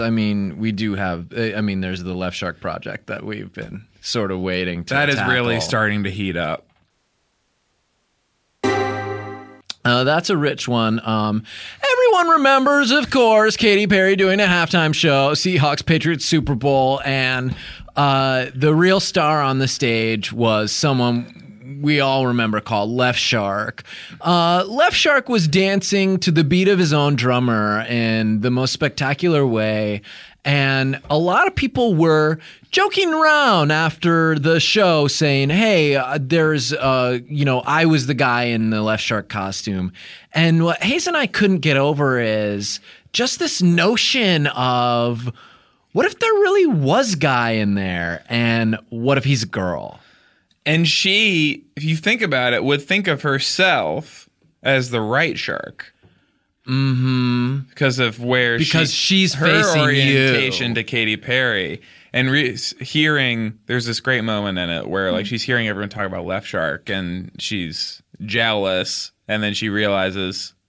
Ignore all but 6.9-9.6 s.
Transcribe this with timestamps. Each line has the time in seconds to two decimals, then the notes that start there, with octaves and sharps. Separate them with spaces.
8.64 G#2 C4 G4 B6